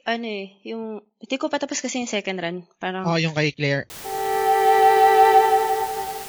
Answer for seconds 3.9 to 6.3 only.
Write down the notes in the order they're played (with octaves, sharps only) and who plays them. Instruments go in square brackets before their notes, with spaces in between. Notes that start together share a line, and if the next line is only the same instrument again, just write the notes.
[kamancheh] G4 A4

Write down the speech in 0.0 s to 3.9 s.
ano eh, yung, hindi ko patapos kasi yung second run. Parang, Oh, yung kay Claire.